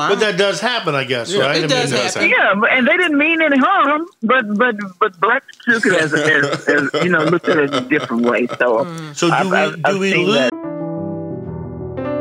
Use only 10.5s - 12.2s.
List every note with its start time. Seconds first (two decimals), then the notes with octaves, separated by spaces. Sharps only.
10.52 E4
10.63 E3 D4
10.80 E3
10.97 G2
11.14 G2
11.30 B2
11.47 E2
11.64 E2
11.81 B2
11.97 C4
12.05 D4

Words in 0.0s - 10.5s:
I'm, But that does happen, I guess, right? it I does mean, does happen. Yeah, but, and they didn't mean any harm, but but but blacks took it as, as, as you know looked at it a different way. So Mm. So do I've- we I've- do I've we seen that.